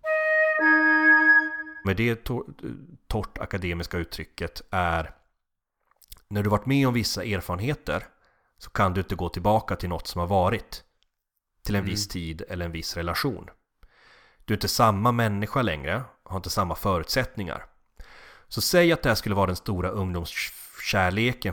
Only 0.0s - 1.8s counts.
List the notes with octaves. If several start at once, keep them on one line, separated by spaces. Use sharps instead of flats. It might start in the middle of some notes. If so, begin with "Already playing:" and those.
D#5
D#4 G#6